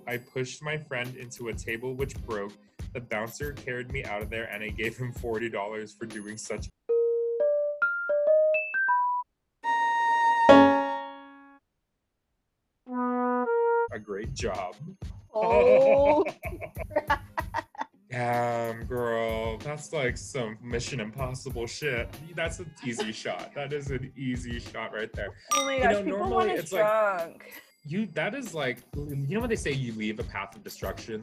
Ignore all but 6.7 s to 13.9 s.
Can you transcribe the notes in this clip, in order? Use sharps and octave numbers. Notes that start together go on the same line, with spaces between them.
A#4
D5
F6
D5
D#5
E7
G6
B5
A#5
C#4
B3
A#4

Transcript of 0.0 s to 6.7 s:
I pushed my friend into a table which broke. The bouncer carried me out of there and I gave him $40 for doing such